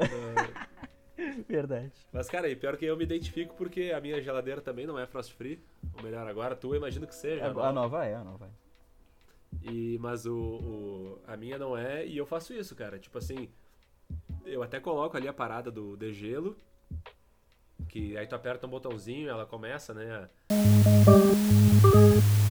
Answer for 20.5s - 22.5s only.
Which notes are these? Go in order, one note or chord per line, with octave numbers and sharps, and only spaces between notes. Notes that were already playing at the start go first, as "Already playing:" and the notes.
Already playing: G#3
G#2
G#3
G3 G#3 G4
G#3
G#2
G#2
G4
G#2 G#3 G#4
G#2